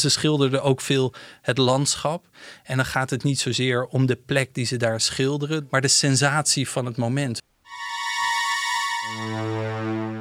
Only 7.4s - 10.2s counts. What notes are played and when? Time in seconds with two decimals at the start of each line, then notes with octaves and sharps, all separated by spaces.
7.64 A#5 B5 C#6 A6 A#6
9.01 A2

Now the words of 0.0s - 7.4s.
Ze schilderden ook veel het landschap. En dan gaat het niet zozeer om de plek die ze daar schilderen, maar de sensatie van het moment.